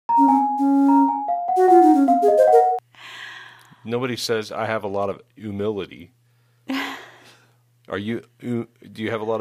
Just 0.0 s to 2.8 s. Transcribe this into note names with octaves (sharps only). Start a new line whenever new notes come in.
A#5
C#4
C4 G#5
C#4
A#5
G#5
F5
F#5
F#4
F4 F#5
D#4
C#4
C4 F5
G#4
D#5
C5
A#4 F#5